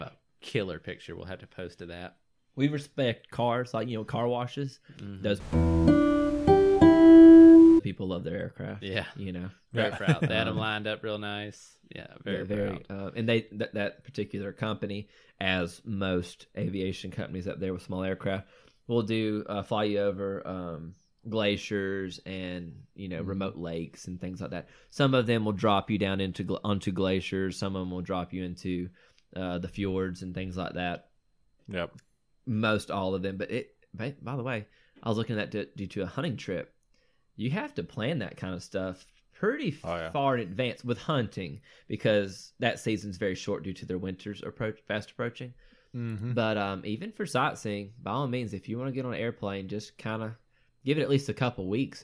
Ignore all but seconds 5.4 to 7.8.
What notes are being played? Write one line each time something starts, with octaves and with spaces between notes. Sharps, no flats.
E2
D4
G4
E4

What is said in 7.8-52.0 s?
people love their aircraft. Yeah. you know, Very proud. They had them lined up real nice. Yeah, very, very, proud. uh, and they that, that particular company, as most aviation companies up there with small aircraft, will do uh, fly you over um, glaciers and you know remote lakes and things like that. Some of them will drop you down into gl- onto glaciers. Some of them will drop you into uh, the fjords and things like that. Yep. Most all of them, but it. By, by the way, I was looking at that due to a hunting trip. You have to plan that kind of stuff pretty Oh, yeah. far in advance with hunting because that season's very short due to their winters approach fast approaching. Mm-hmm. But um, even for sightseeing, by all means, if you want to get on an airplane, just kind of give it at least a couple weeks,